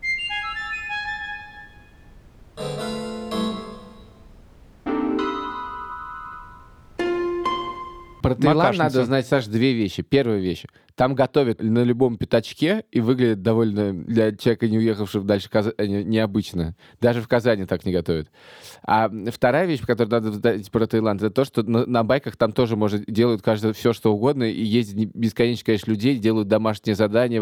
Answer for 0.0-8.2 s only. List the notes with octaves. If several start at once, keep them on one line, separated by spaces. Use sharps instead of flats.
C7
F7
G#5
E6
A6
D#7
G#5
A6
G#5
D3 G#3 B3 C4
A3 F4 B4 F5
C2 A2 A3 B3 C#5 C6
A#3 C4 D4 D#4 G4 A4
B5 C6 D#6 E6 F#6
F4
C6